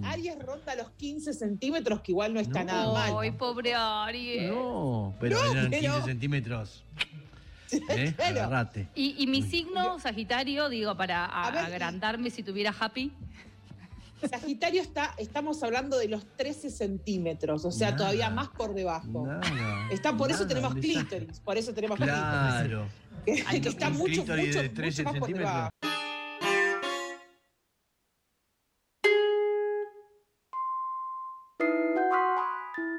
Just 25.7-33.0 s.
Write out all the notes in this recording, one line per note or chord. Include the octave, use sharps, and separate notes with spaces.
D4 G#4
G3 F4
C#4 F4
G#4
C6
D#4 E4 B4 E5 D#6 C7
F#4 F#5 G6
C6 C#6 D#6 F6 F#6 B6
G#5 B5 D#6
E4 A6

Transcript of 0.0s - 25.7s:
Aries ronda los 15 centímetros, que igual no está No. nada mal. Ay, pobre Aries. No, pero No, eran pero- 15 centímetros. ¿Eh? Claro. Agarrate. Y, y mi signo, Sagitario, digo, para a- A ver, agrandarme si tuviera happy. Sagitario está, estamos hablando de los 13 centímetros, o sea, Nada. todavía más por debajo. Nada, Está, por eso tenemos clítoris, por eso tenemos Claro. clítoris, que, que está mucho, clítoris mucho, de 13 mucho más por debajo.